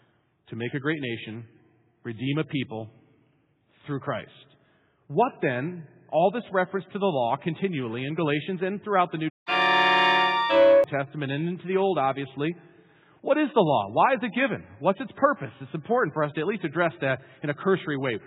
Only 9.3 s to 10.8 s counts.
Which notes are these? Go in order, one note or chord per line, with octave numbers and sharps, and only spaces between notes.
D3 F#3 F4 A#5 D6
G2 B3 E4 C#5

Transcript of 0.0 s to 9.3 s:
to make a great nation, redeem a people through Christ. What then, all this reference to the law continually in Galatians and throughout the New